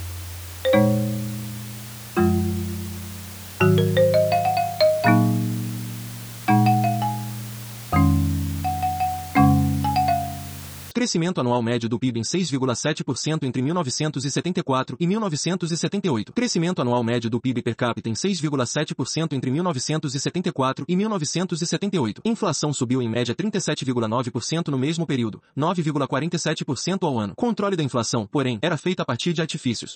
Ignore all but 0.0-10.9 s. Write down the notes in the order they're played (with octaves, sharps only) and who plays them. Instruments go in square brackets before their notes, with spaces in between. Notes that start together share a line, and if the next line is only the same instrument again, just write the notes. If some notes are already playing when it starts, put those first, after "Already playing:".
Already playing: [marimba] F2
C5
A#2 G#3 D#4 C#5
F#2 F3 G#3 F4
G#2 D#3 F#3 F#4
A#4
C5
D#5
F5
F#5
F5
D#5
A#2 F#3 A#3 D#4 F5
A#2 G#3 D#4 F#5
F#5
F5
G#5
F2 D#3 G#3 C#4
F#5
F#5
F#5
F2 C#3 G#3 C#4 F#5
G#5
F#5
F5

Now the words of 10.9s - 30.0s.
Crescimento anual médio do PIB em 6,7% entre 1974 e 1978. Crescimento anual médio do PIB per capita em 6,7% entre 1974 e 1978. Inflação subiu em média 37,9% no mesmo período, 9,47% ao ano. Controle da inflação, porém, era feito a partir de artifícios.